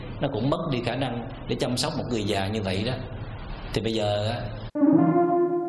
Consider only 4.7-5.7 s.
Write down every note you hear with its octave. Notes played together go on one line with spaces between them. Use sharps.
D4
C#4
D#4
E3
F4